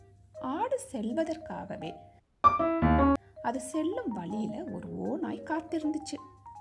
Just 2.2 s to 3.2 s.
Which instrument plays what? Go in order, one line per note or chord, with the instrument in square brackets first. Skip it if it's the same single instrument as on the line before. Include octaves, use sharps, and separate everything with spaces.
[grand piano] D6
E4
D#2
C#4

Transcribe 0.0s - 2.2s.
ஆடு செல்வதற்காகவே